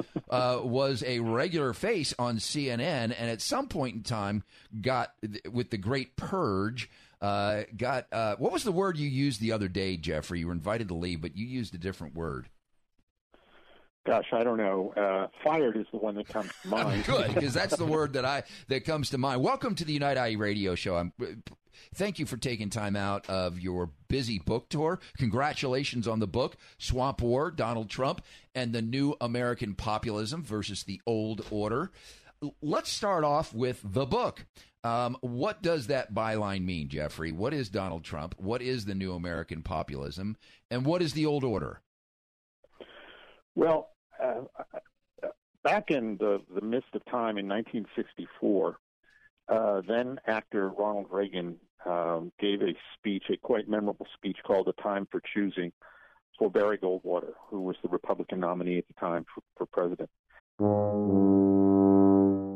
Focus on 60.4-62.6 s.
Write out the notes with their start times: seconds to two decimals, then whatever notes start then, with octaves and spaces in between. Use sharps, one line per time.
60.60 G#2
61.06 G2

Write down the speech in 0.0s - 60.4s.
uh, was a regular face on CNN, and at some point in time got with the Great Purge. Uh, got uh, what was the word you used the other day, Jeffrey? You were invited to leave, but you used a different word. Gosh, I don't know. Uh, fired is the one that comes to mind. Good, because that's the word that I that comes to mind. Welcome to the Unite IE Radio Show. I'm, thank you for taking time out of your busy book tour. Congratulations on the book, Swamp War: Donald Trump and the New American Populism versus the Old Order. Let's start off with the book. Um, what does that byline mean, Jeffrey? What is Donald Trump? What is the New American Populism? And what is the Old Order? Well, uh, back in the, the midst of time in 1964, uh, then actor Ronald Reagan um, gave a speech, a quite memorable speech called "The Time for Choosing" for Barry Goldwater, who was the Republican nominee at the time for, for president.